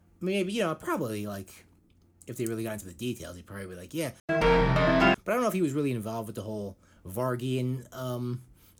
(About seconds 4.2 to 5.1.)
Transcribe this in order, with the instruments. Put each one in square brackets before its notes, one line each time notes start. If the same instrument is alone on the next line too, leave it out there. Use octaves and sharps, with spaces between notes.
[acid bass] D#3 [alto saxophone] E4
[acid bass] F1 [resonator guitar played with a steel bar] F2 [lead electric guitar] G#4 G5 [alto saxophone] A#4
[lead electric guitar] C2
[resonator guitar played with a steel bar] F2 [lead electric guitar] C#4 D5 [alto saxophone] D#5
[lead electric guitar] F3 C4 [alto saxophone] E4
[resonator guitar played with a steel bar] F#3 G3 F4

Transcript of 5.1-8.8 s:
But I don't know if he was really involved with the whole Vargian, um,